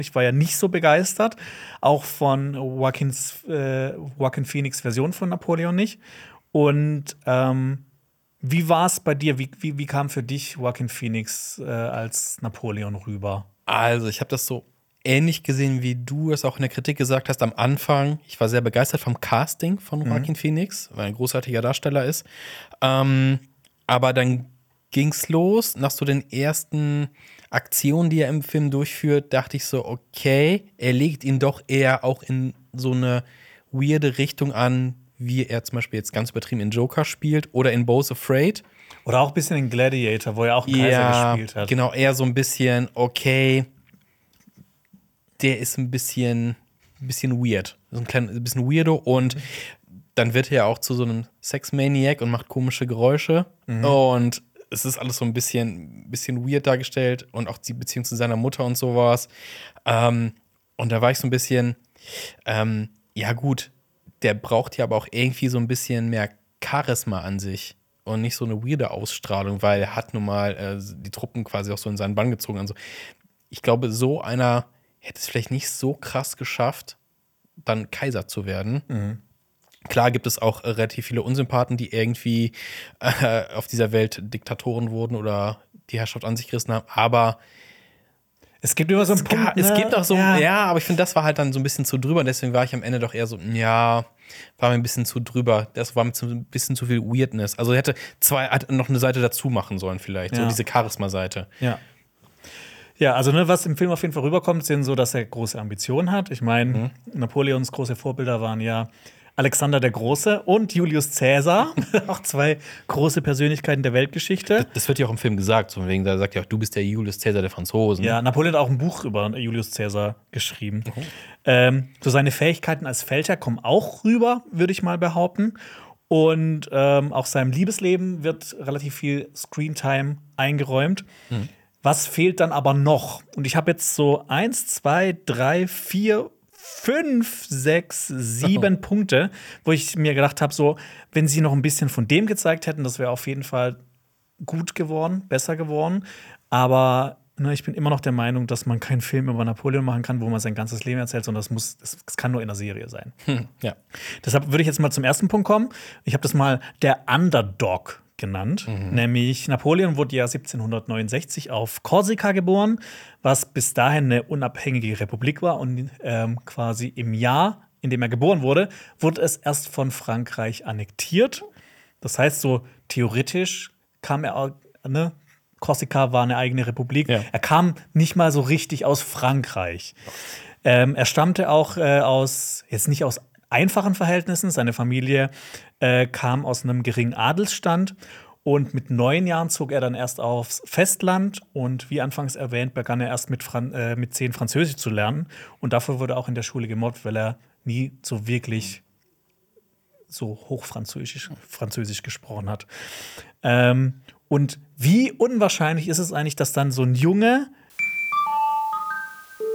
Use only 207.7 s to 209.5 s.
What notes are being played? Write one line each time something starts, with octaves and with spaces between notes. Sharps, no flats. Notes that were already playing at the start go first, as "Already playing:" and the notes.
D7
D6
A5
A5
D#6
G6
A4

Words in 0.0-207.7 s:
Ich war ja nicht so begeistert, auch von Joaquins, äh, Joaquin Phoenix Version von Napoleon nicht. Und ähm, wie war es bei dir? Wie, wie, wie kam für dich Joaquin Phoenix äh, als Napoleon rüber? Also, ich habe das so ähnlich gesehen, wie du es auch in der Kritik gesagt hast am Anfang. Ich war sehr begeistert vom Casting von Joaquin Phoenix, weil er ein großartiger Darsteller ist. Ähm, aber dann ging's los. Nach so den ersten Aktionen, die er im Film durchführt, dachte ich so, okay, er legt ihn doch eher auch in so eine weirde Richtung an, wie er zum Beispiel jetzt ganz übertrieben in Joker spielt oder in Bo's Afraid. Oder auch ein bisschen in Gladiator, wo er auch einen Kaiser gespielt hat. Genau, eher so ein bisschen, okay, der ist ein bisschen, ein bisschen weird. So ein, klein, ein bisschen weirdo und dann wird er auch zu so einem Sexmaniac und macht komische Geräusche. Und es ist alles so ein bisschen, bisschen weird dargestellt und auch die Beziehung zu seiner Mutter und sowas. Ähm, und da war ich so ein bisschen, ähm, ja gut, der braucht ja aber auch irgendwie so ein bisschen mehr Charisma an sich und nicht so eine weirde Ausstrahlung, weil er hat nun mal äh, die Truppen quasi auch so in seinen Bann gezogen. Also ich glaube, so einer hätte es vielleicht nicht so krass geschafft, dann Kaiser zu werden. Klar gibt es auch äh, relativ viele Unsympathen, die irgendwie äh, auf dieser Welt Diktatoren wurden oder die Herrschaft an sich gerissen haben, aber Es gibt immer so einen es, Punkt. ga- es ne? gibt auch so, ja, aber ich finde, das war halt dann so ein bisschen zu drüber. Und deswegen war ich am Ende doch eher so, ja, war mir ein bisschen zu drüber. Das war mir zu, ein bisschen zu viel Weirdness. Also hätte zwei, hätte noch eine Seite dazu machen sollen, vielleicht. So Ja. diese Charisma-Seite. Ja. Ja, also ne, was im Film auf jeden Fall rüberkommt, sind so, dass er große Ambitionen hat. Ich meine, Napoleons große Vorbilder waren ja Alexander der Große und Julius Caesar, auch zwei große Persönlichkeiten der Weltgeschichte. Das wird ja auch im Film gesagt, von wegen, da sagt ja auch, du bist der Julius Caesar der Franzosen. Ja, Napoleon hat auch ein Buch über Julius Caesar geschrieben. Ähm, so seine Fähigkeiten als Feldherr kommen auch rüber, würde ich mal behaupten. Und ähm, auch seinem Liebesleben wird relativ viel Screentime eingeräumt. Was fehlt dann aber noch? Und ich habe jetzt so eins, zwei, drei, vier, fünf, sechs, sieben Punkte, wo ich mir gedacht habe, so, wenn sie noch ein bisschen von dem gezeigt hätten, das wäre auf jeden Fall gut geworden, besser geworden. Aber ne, ich bin immer noch der Meinung, dass man keinen Film über Napoleon machen kann, wo man sein ganzes Leben erzählt, sondern das muss, das, das kann nur in einer Serie sein. Hm, ja. Deshalb würde ich jetzt mal zum ersten Punkt kommen. Ich habe das mal der Underdog genannt. Nämlich Napoleon wurde ja 1769 auf Korsika geboren, was bis dahin eine unabhängige Republik war. Und ähm, quasi im Jahr, in dem er geboren wurde, wurde es erst von Frankreich annektiert. Das heißt, so theoretisch kam er, auch- ne? Korsika war eine eigene Republik. Ja. Er kam nicht mal so richtig aus Frankreich. Ähm, er stammte auch äh, aus, jetzt nicht aus einfachen Verhältnissen. Seine Familie äh, kam aus einem geringen Adelsstand. Und mit neun Jahren zog er dann erst aufs Festland. Und wie anfangs erwähnt, begann er erst mit, Fran äh, mit zehn Französisch zu lernen. Und dafür wurde er auch in der Schule gemobbt, weil er nie so wirklich so hochfranzösisch Französisch gesprochen hat. Ähm, und wie unwahrscheinlich ist es eigentlich, dass dann so ein Junge,